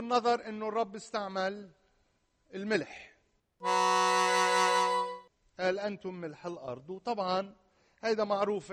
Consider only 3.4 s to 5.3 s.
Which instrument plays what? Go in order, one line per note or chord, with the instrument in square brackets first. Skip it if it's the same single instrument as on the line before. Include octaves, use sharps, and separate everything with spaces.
[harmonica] F#3 B4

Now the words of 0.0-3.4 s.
النظر إنه الرب استعمل الملح.